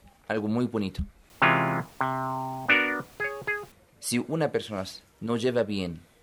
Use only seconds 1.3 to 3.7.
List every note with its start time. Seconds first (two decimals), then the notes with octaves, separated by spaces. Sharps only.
1.42 C3 E3 G#3 C#4 F4
2.01 C3
2.68 B3 D4 F#4 A#4
3.20 G#4 C#5
3.47 G#4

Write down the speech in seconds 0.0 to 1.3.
algo muy bonito.